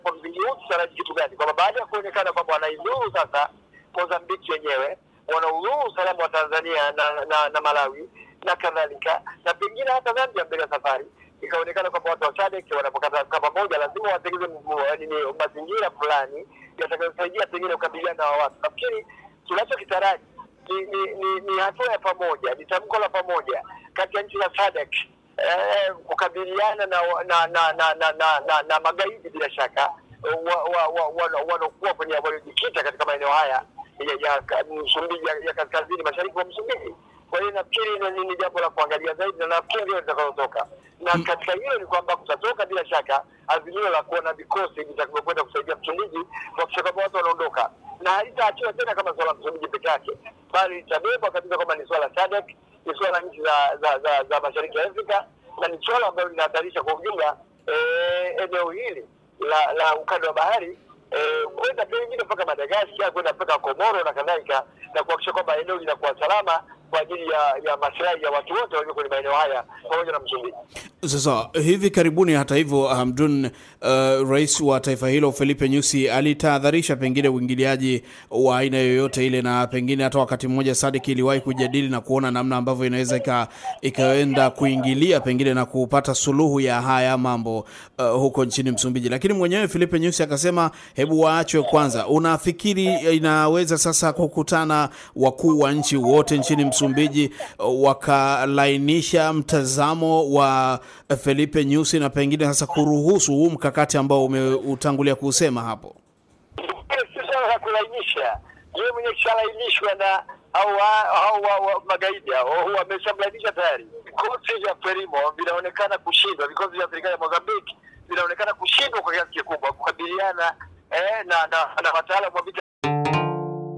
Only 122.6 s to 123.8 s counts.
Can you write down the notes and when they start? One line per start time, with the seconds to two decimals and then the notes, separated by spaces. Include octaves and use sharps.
122.84 D3
123.05 D#3
123.13 F3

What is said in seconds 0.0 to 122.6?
kwa msingi huu tutaraji kitu gani, kwamba baada ya kuonekana kwamba wanaidhuru sasa Mozambiki wenyewe wanaudhuru usalama wa Tanzania na, na, na Malawi na kadhalika na pengine hata Zambia mbele ya safari ikaonekana kwamba watu wa SADC wanapokata pamoja lazima watengeze mazingira fulani yatakayosaidia pengine kukabiliana na watu. Nafikiri tunachokitaraji ni, ni, ni, ni hatua ya pamoja, ni tamko la pamoja kati ya nchi za SADC eh, kukabiliana na na na na, na, na, na, na magaidi bila shaka wanaokuwa kwenye waliojikita katika maeneo haya ya, ya ya, ya kaskazini mashariki wa Msumbiji. Kwa hiyo nafikiri ni jambo la kuangalia zaidi, na nafikiri ndio litakalotoka. Na katika hilo ni kwamba kutatoka bila shaka azimio la kuwa na vikosi vitakavyokwenda kusaidia Msumbiji kuhakikisha kwamba watu wanaondoka, na halitaachiwa tena kama swala la Msumbiji peke yake, bali litabebwa kabisa kwamba ni swala SADC, ni swala nchi za za, za, za mashariki ya Afrika, na ni swala ambalo linahatarisha kwa ujumla eneo hili la la ukanda wa bahari kwenda pengine mpaka Madagaskar, kwenda mpaka Komoro na kadhalika, na kuhakikisha kwamba eneo linakuwa salama kwa ajili ya ya maslahi ya watu wote walio kwenye maeneo haya pamoja na Msumbiji. Sasa hivi karibuni, hata hivyo, Hamdun, uh, rais wa taifa hilo Felipe Nyusi alitahadharisha pengine uingiliaji wa aina yoyote ile, na pengine hata wakati mmoja Sadiki iliwahi kujadili na kuona namna ambavyo inaweza ika, ikaenda kuingilia pengine na kupata suluhu ya haya mambo uh, huko nchini Msumbiji, lakini mwenyewe Felipe Nyusi akasema hebu waachwe kwanza. Unafikiri inaweza sasa kukutana wakuu wa nchi wote nchini Msumbiji wakalainisha mtazamo wa Felipe Nyusi na pengine sasa kuruhusu huu mkakati ambao umeutangulia kusema hapo? Swala kulainisha, yeye mwenye kishalainishwa na au magaidi hao wameshamlainisha tayari. Vikosi vya Frelimo vinaonekana kushindwa, vikosi vya serikali ya Mozambiki vinaonekana kushindwa kwa kiasi kikubwa kukabiliana eh, na na, na wataalamu wa vita